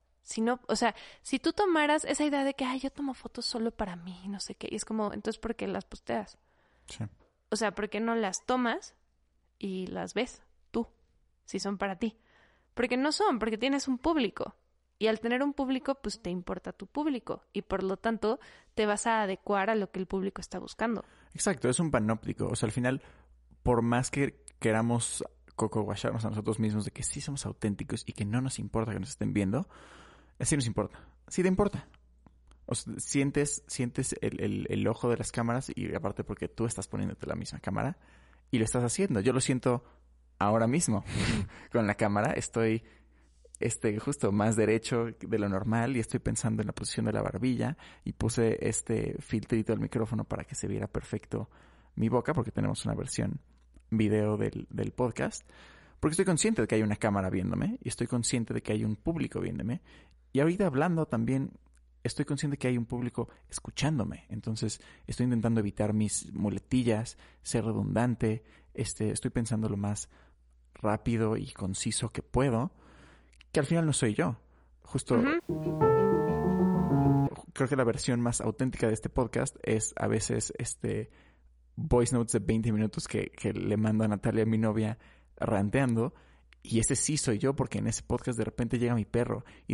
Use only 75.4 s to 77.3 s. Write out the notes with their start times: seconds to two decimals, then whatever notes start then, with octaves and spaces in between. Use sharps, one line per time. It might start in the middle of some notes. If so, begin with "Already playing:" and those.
75.49 D#3
75.66 D#3
75.81 C3 A4
75.97 G3
76.12 D#3
76.27 D#2
76.44 F#3
76.59 F#3
76.74 D#2
76.90 C#3
77.05 C#3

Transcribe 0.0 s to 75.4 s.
Si no, o sea, si tú tomaras esa idea de que, ay, yo tomo fotos solo para mí, no sé qué, y es como, entonces, ¿por qué las posteas? Sí. O sea, ¿por qué no las tomas y las ves tú, si son para ti? Porque no son, porque tienes un público. Y al tener un público, pues te importa tu público. Y por lo tanto, te vas a adecuar a lo que el público está buscando. Exacto, es un panóptico. O sea, al final, por más que queramos coco a nosotros mismos de que sí somos auténticos y que no nos importa que nos estén viendo, sí nos importa. Sí te importa. Sientes, sientes el, el- el ojo de las cámaras y aparte porque tú estás poniéndote la misma cámara y lo estás haciendo. Yo lo siento ahora mismo con la cámara. Estoy este justo más derecho de lo normal y estoy pensando en la posición de la barbilla y puse este filtrito al micrófono para que se viera perfecto mi boca porque tenemos una versión video del, del podcast porque estoy consciente de que hay una cámara viéndome y estoy consciente de que hay un público viéndome y ahorita hablando también estoy consciente de que hay un público escuchándome entonces estoy intentando evitar mis muletillas ser redundante este estoy pensando lo más rápido y conciso que puedo que al final no soy yo. Justo